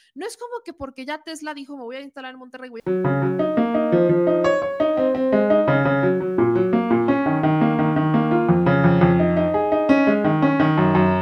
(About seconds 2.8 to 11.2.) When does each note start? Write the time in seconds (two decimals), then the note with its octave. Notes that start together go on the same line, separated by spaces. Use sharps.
2.86 F#3
3.04 C#3
3.22 F#3
3.39 D#4
3.57 A#3
3.74 D#4
3.92 F3
4.09 F3
4.27 D#4
4.44 C#5
4.62 C#5
4.80 D#4
4.97 C4
5.15 C4
5.32 G#3
5.50 D#4
5.68 C#3
5.85 C#3
6.03 F#3
6.21 F#3
6.38 A#2
6.55 F#3
6.73 A#3
6.91 A#2
7.08 C#4
7.26 D#3
7.43 D#3
7.61 A#3
7.79 D#3
7.96 D#3
8.14 A#3
8.31 F4
8.49 F2
8.66 C#3
8.84 F2
9.01 F2
9.20 D#4
9.37 D#4
9.54 G#4
9.72 D#4
9.89 C#4
10.07 G#3
10.24 D#3
10.42 C#4
10.60 D#3
10.78 F#2
10.95 F#2